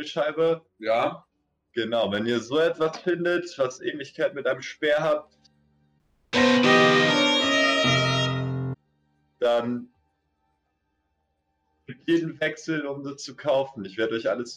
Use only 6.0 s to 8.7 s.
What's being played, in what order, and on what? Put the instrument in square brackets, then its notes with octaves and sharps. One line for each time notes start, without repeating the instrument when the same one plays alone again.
[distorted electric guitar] C#3 A3 [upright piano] B3 C5 A#6
[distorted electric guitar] D#3 F3 [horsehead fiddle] G4 D#5
[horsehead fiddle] D4 C#5 [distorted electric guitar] A#4
[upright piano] C#4 [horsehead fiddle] D#5 E5
[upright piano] F1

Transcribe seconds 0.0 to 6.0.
Scheibe? Ja, Genau, wenn ihr so etwas findet, was Ähnlichkeit mit einem Speer habt,